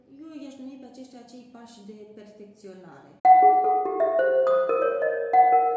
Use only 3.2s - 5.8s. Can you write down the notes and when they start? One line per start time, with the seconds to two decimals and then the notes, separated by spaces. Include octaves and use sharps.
3.25 F#5
3.42 G#4
3.64 A4
3.85 G4
4.00 E5
4.19 C5
4.47 D#6
4.69 A#4
4.82 C#5
5.02 D#5
5.33 F#5
5.52 A#4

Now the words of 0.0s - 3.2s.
eu i-aș numi pe aceștia acei pași de perfecționare.